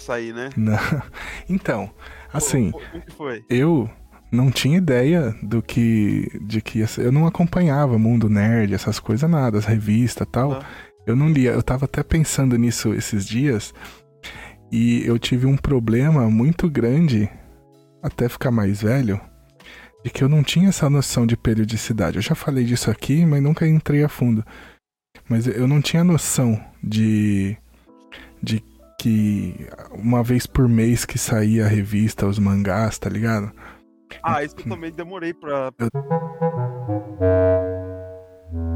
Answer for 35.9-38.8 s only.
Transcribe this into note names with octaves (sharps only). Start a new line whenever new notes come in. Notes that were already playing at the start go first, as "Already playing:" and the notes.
C#3
E3
E3
B2
G#2
F#2
E2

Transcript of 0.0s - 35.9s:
sair, né? Não. Então, assim. Como que foi? Eu não tinha ideia do que de que eu não acompanhava mundo nerd, essas coisas nada, as revistas, tal. Uhum. Eu não lia, eu tava até pensando nisso esses dias e eu tive um problema muito grande até ficar mais velho, de que eu não tinha essa noção de periodicidade. Eu já falei disso aqui, mas nunca entrei a fundo. Mas eu não tinha noção de de que uma vez por mês que saía a revista, os mangás, tá ligado? Ah, isso eu também demorei pra. pra eu